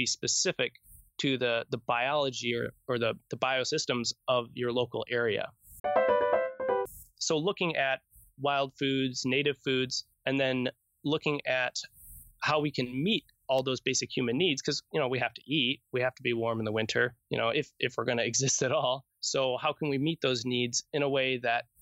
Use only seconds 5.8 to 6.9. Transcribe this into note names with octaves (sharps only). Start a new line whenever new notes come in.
D5 F#5
C5 E5
B4 D5
B4 D5
C5 E5
C5
G4 B4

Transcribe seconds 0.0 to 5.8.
specific to the, the biology or, or the, the biosystems of your local area.